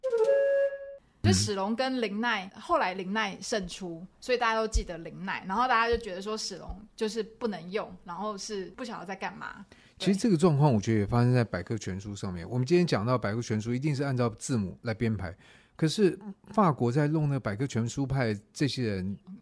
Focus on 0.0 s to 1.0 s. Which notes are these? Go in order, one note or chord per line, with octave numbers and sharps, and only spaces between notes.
C5
A#4
A4
C#5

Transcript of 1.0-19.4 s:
就史龙跟林奈，后来林奈胜出，所以大家都记得林奈，然后大家就觉得说史龙就是不能用，然后是不晓得在干嘛。其实这个状况，我觉得也发生在百科全书上面。我们今天讲到百科全书，一定是按照字母来编排，可是法国在弄那百科全书派这些人，